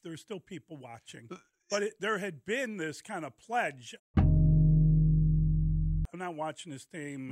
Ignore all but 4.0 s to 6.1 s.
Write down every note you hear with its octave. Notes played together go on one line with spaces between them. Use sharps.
F1 D#3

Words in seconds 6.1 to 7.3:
I'm not watching this team.